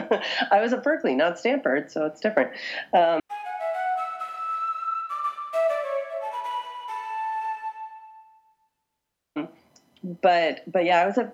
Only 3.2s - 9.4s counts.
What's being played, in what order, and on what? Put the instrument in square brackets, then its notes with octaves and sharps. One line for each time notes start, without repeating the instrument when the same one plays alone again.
[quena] G#5
F#5
E5
F#5
E6
E6
D6
D6
E5
D5
C#5
E5
A5
B5
B5
A5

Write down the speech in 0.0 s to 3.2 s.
I was at Berkeley, not Stanford, so it's different.